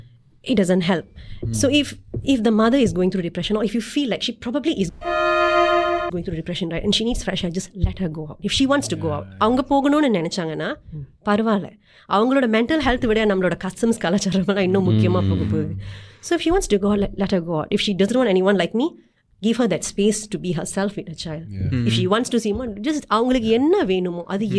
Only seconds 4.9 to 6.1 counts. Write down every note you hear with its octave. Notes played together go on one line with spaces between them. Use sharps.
F4 D#5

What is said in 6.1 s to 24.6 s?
going through depression right and she needs fresh air just let her go out if she wants to go out அவங்க போகணும்னு நினைச்சாங்கன்னா பரவாயில்ல அவங்களோட mental health விட நம்மளோட customs கலாச்சாரம்லாம் இன்னும் முக்கியமாக போக போகுது so if she wants to go out let, let her go out if she doesn't want anyone like give her that space to be herself in a child if you wants to see more just அவங்களுக்கு என்ன வேணுமோ அது hmm.